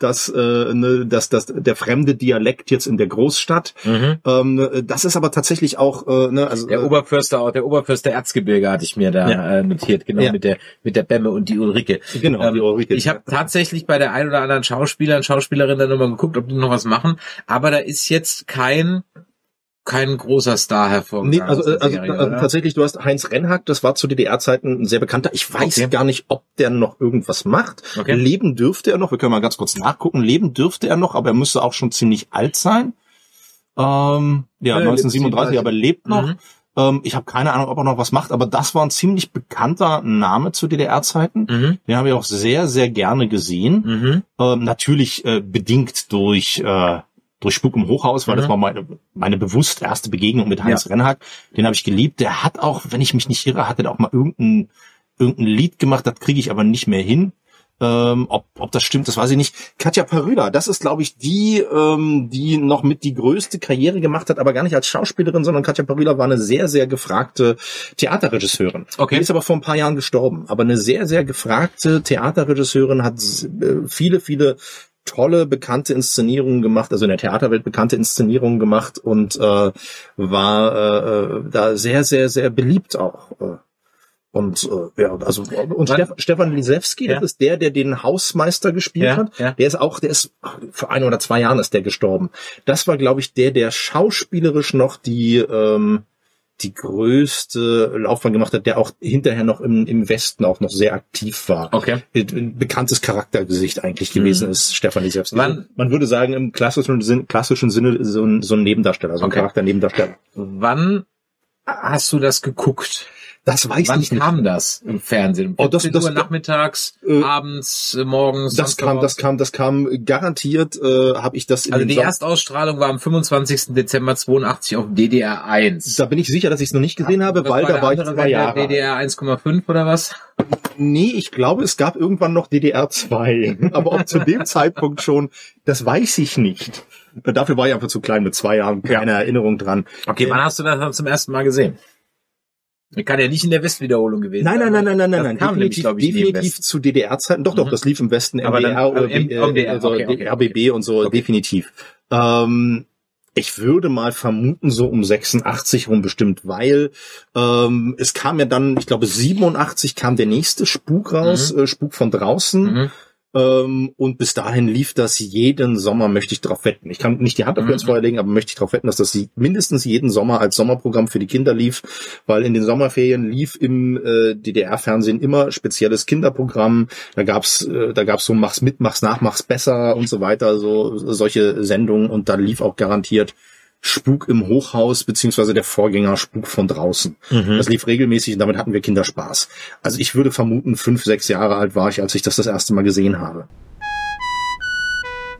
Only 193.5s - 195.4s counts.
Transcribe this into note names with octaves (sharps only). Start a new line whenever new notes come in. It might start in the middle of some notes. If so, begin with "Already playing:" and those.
G#5
B5
F#6
B4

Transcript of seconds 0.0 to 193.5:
dass, äh, ne, dass, dass der fremde Dialekt jetzt in der Großstadt. Mhm. Ähm, das ist aber tatsächlich auch, äh, ne, also Der äh, Oberförster, der Oberförster Erzgebirge hatte ich mir da Ja. äh, notiert, genau Ja. mit der mit der Bämme und die Ulrike. Genau, die Ulrike. Ich habe tatsächlich bei der ein oder anderen Schauspieler und Schauspielerin dann nochmal geguckt, ob die noch was machen, aber da ist jetzt kein kein großer Star hervorgegangen. Nee, also, der also, Serie, also tatsächlich, du hast Heinz Rennhack, das war zu DDR-Zeiten ein sehr bekannter. Ich weiß Okay. gar nicht, ob der noch irgendwas macht. Okay. Leben dürfte er noch, wir können mal ganz kurz nachgucken. Leben dürfte er noch, aber er müsste auch schon ziemlich alt sein. Ähm, ja, Ja, er lebt 1937, aber lebt noch. Mhm. Ähm, ich habe keine Ahnung, ob er noch was macht, aber das war ein ziemlich bekannter Name zu DDR-Zeiten. Mhm. Den habe ich auch sehr, sehr gerne gesehen. Mhm. Ähm, natürlich äh, bedingt durch äh, durch Spuk im Hochhaus, weil Mhm. das war meine meine bewusst erste Begegnung mit Heinz Ja. Rennhack. Den habe ich geliebt. Der hat auch, wenn ich mich nicht irre, hat er auch mal irgendein irgendein Lied gemacht. Das kriege ich aber nicht mehr hin. Ähm, ob, ob das stimmt, das weiß ich nicht. Katja Parüla, das ist, glaube ich, die, ähm, die noch mit die größte Karriere gemacht hat, aber gar nicht als Schauspielerin, sondern Katja Parüla war eine sehr, sehr gefragte Theaterregisseurin. Okay. Die ist aber vor ein paar Jahren gestorben. Aber eine sehr, sehr gefragte Theaterregisseurin hat äh, viele, viele tolle bekannte Inszenierungen gemacht, also in der Theaterwelt bekannte Inszenierungen gemacht und äh, war äh, äh, da sehr, sehr, sehr beliebt auch. Äh. Und äh, ja, also und Wann- Steff, Stefan Lisewski, Ja. das ist der, der den Hausmeister gespielt Ja, hat. ja. Der ist auch, der ist vor ein oder zwei Jahren ist der gestorben. Das war, glaube ich, der, der schauspielerisch noch die ähm, die größte Laufbahn gemacht hat, der auch hinterher noch im, im Westen auch noch sehr aktiv war. Okay. Ein bekanntes Charaktergesicht eigentlich gewesen Mhm. ist Stefan Lisewski. Wann- Man würde sagen, im klassischen, Sinn, klassischen Sinne so ein, so ein Nebendarsteller, so ein Okay. Charakternebendarsteller. Wann hast du das geguckt? Das weiß Wann ich nicht. kam das im Fernsehen? Oh, das- 14 das- Uhr nachmittags, äh, abends, äh, morgens? Das kam, das kam, das kam garantiert, äh, habe ich das in Also die Erstausstrahlung war am 25. Dezember 82 auf DDR 1. Da bin ich sicher, dass ich es noch nicht gesehen habe, weil da war ich zwei Jahre. DDR 1,5 oder was? Nee, ich glaube, es gab irgendwann noch DDR 2. Aber ob zu dem Zeitpunkt schon, das weiß ich nicht. Dafür war ich einfach zu klein mit zwei Jahren, keine Erinnerung dran. Okay, wann hast du das dann zum ersten Mal gesehen? Kann ja nicht in der Westwiederholung gewesen Nein, sein. nein, nein, nein, nein, nein. nämlich, Definitiv, glaube ich, definitiv zu DDR-Zeiten. Doch, doch, Mhm. das lief im Westen, Aber dann- MDR oder also M- äh, MDR, also okay, okay, RBB und so, definitiv. Ähm, Ich würde mal vermuten, so um 86 rum bestimmt, weil ähm, es kam ja dann, ich glaube 87 kam der nächste Spuk raus, äh, Spuk von draußen. Mhm. Ähm, und bis dahin lief das jeden Sommer, möchte ich drauf wetten. Ich kann nicht die Hand dafür ins Feuer legen, aber möchte ich drauf wetten, dass das mindestens jeden Sommer als Sommerprogramm für die Kinder lief, weil in den Sommerferien lief im äh, DDR-Fernsehen immer spezielles Kinderprogramm. Da gab's, äh, da gab's so mach's mit, mach's nach, mach's besser und so weiter, so solche Sendungen und da lief auch garantiert Spuk im Hochhaus beziehungsweise der Vorgänger Spuk von draußen. Das lief regelmäßig und damit hatten wir Kinderspaß. Also ich würde vermuten, fünf, sechs Jahre alt war ich, als ich das das erste Mal gesehen habe.